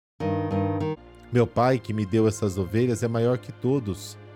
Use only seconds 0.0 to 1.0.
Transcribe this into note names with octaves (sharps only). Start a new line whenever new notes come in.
G2 D#3
G2 D#3
D#3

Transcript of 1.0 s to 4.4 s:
Meu Pai, que me deu essas ovelhas, é maior que todos,